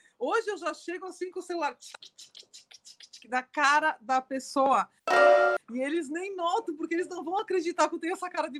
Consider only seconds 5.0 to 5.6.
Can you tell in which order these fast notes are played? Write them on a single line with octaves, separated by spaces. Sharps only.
E5 F#4 F5 D5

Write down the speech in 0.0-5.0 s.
Hoje eu já chego assim com o celular tic, tic, tic, na cara da pessoa